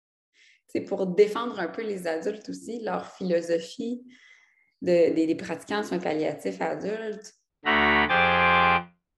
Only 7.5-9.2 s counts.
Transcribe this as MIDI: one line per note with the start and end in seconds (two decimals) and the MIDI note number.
7.65 8.04 38
7.65 8.04 50
7.65 8.04 57
7.65 8.04 66
7.65 8.04 82
7.65 8.04 83
8.09 8.76 41
8.09 8.76 67
8.09 8.76 68
8.09 8.76 72
8.09 8.76 86
8.09 8.76 93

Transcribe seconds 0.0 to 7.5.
C'est pour défendre un peu les adultes aussi, leur philosophie des, pratiquants en soins palliatifs adultes,